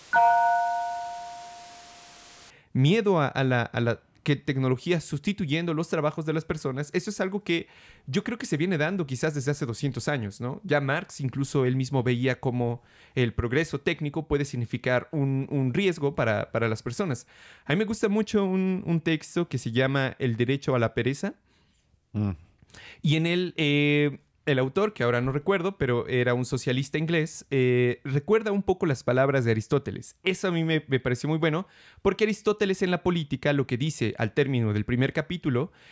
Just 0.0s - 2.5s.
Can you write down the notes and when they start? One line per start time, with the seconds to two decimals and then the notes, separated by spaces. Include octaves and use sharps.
0.13 F5 A#5 F#6